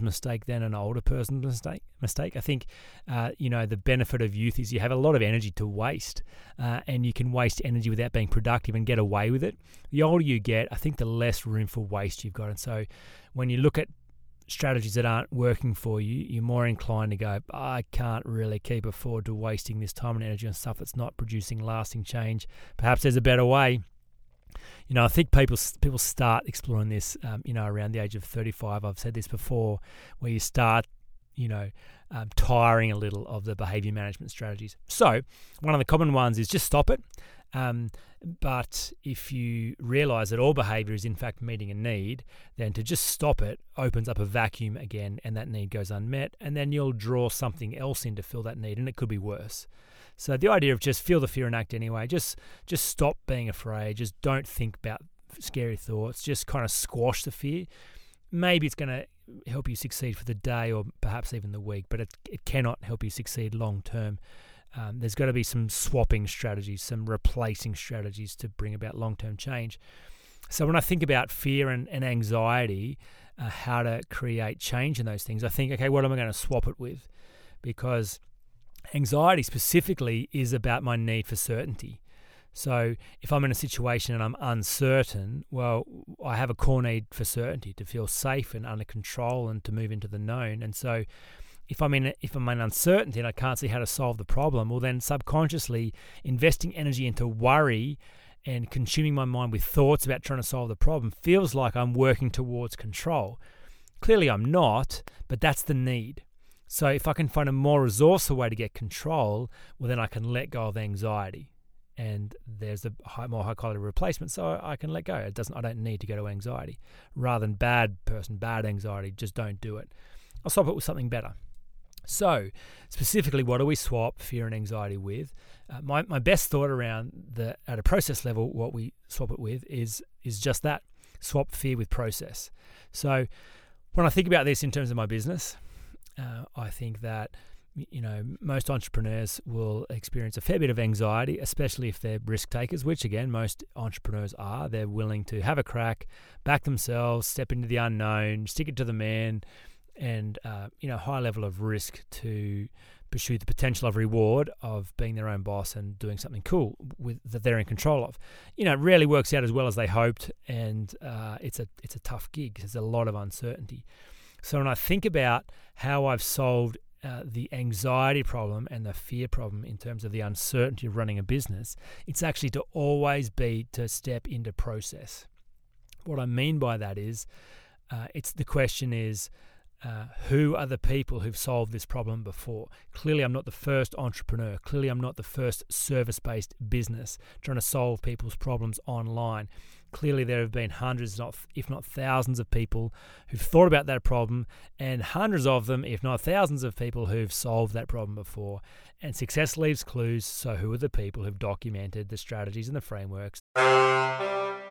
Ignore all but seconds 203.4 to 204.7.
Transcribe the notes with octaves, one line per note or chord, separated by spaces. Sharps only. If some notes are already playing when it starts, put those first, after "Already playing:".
C3
G3